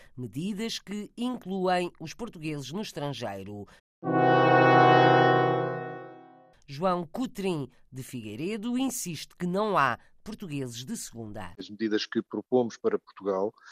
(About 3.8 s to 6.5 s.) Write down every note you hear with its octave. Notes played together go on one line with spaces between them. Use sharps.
C3 D#3 E3 C4 D#4 F#4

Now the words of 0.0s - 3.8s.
Medidas que incluem os portugueses no estrangeiro.